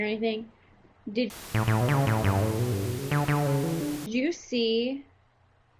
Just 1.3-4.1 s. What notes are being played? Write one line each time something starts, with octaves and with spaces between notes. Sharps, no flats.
A2
A2
B2
D3
C#3
A2
G2
A2
B2
G2
B2
C#3
D3
D3
C#3
E3
D4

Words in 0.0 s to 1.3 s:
or anything. Did